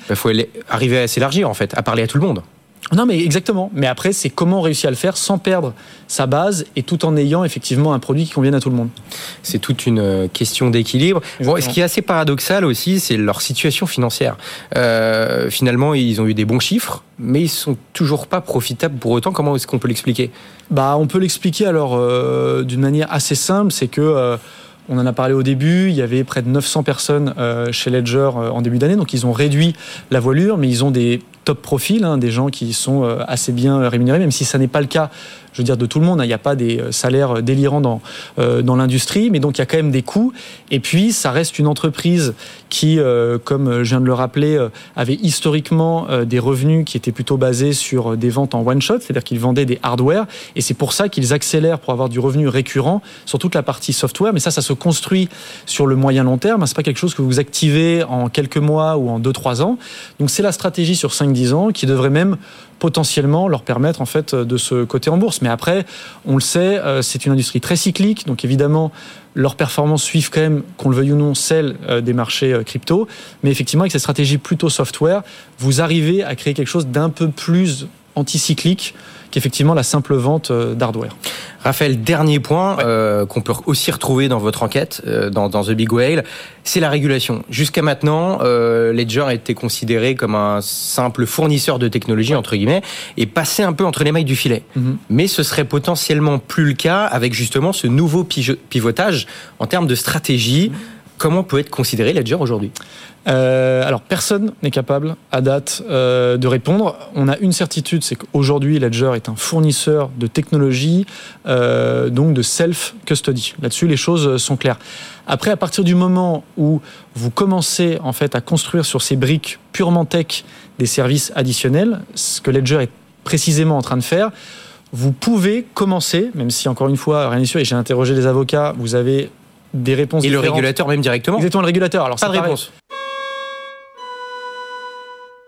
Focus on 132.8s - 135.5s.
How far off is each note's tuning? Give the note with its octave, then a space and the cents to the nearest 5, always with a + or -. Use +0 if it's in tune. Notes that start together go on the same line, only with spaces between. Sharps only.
C#5 -40 C#6 +25
B4 +0 B5 +15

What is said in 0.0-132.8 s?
Il faut arriver à s'élargir en fait, à parler à tout le monde. Non, mais exactement. Mais après, c'est comment on réussit à le faire sans perdre sa base et tout en ayant effectivement un produit qui convienne à tout le monde. C'est toute une euh, question d'équilibre. Bon, ce qui est assez paradoxal aussi, c'est leur situation financière. Euh, finalement, ils ont eu des bons chiffres, mais ils sont toujours pas profitables pour autant. Comment est-ce qu'on peut l'expliquer? Bah, on peut l'expliquer alors euh, d'une manière assez simple, c'est que euh, on en a parlé au début, il y avait près de 900 personnes chez Ledger en début d'année, donc ils ont réduit la voilure, mais ils ont des top profils, hein, des gens qui sont euh, assez bien rémunérés, même si ça n'est pas le cas je veux dire, de tout le monde. Hein. Il n'y a pas des euh, salaires euh, délirants dans, euh, dans l'industrie, mais donc il y a quand même des coûts. Et puis, ça reste une entreprise qui, comme je viens de le rappeler, avait historiquement des revenus qui étaient plutôt basés sur des ventes en one-shot, c'est-à-dire qu'ils vendaient des hardware. Et c'est pour ça qu'ils accélèrent pour avoir du revenu récurrent sur toute la partie software. Mais ça, ça se construit sur le moyen long terme. C'est pas quelque chose que vous activez en quelques mois ou en 2-3 ans. Donc, c'est la stratégie sur 5-10 ans qui devrait même potentiellement leur permettre en fait de se coter en bourse. Mais après, on le sait, euh, c'est une industrie très cyclique, donc évidemment leurs performances suivent quand même, qu'on le veuille ou non, celles euh, des marchés euh, crypto. Mais effectivement, avec cette stratégie plutôt software, vous arrivez à créer quelque chose d'un peu plus anticyclique qu'effectivement la simple vente d'hardware. Raphaël, dernier point euh, qu'on peut aussi retrouver dans votre enquête, euh, dans, dans, The Big Whale, c'est la régulation. Jusqu'à maintenant, euh, Ledger a été considéré comme un simple fournisseur de technologie, entre guillemets, et passé un peu entre les mailles du filet. Mhm. Mais ce serait potentiellement plus le cas avec justement ce nouveau pivotage en termes de stratégie. Mhm. Comment peut être considéré Ledger aujourd'hui euh, alors personne n'est capable à date euh, de répondre. On a une certitude, c'est qu'aujourd'hui Ledger est un fournisseur de technologie, euh, donc de self-custody. Là-dessus, les choses sont claires. Après, à partir du moment où vous commencez en fait à construire sur ces briques purement tech des services additionnels, ce que Ledger est précisément en train de faire, vous pouvez commencer, même si encore une fois rien n'est sûr, et j'ai interrogé les avocats, vous avez des réponses. Et différentes. le régulateur même directement Exactement, le régulateur. Alors, Pas de pareil. réponse.